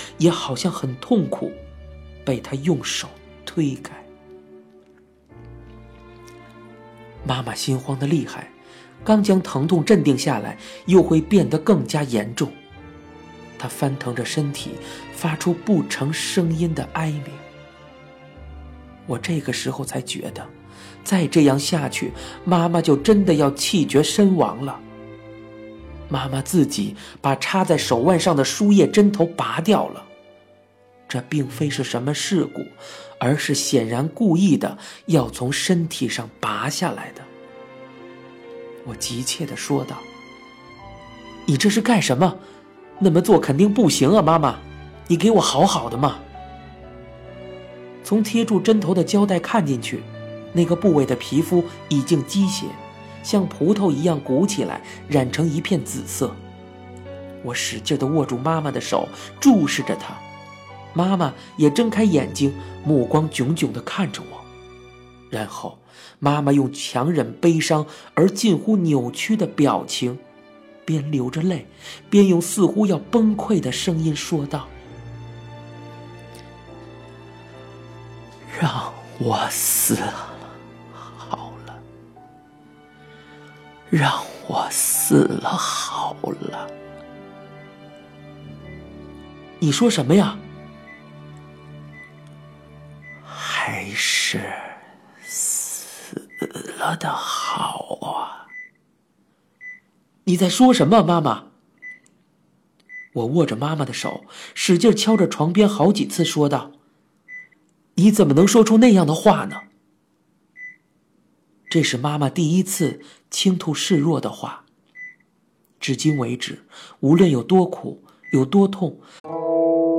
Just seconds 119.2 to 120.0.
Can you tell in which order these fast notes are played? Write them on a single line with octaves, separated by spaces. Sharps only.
D#3 E3 E4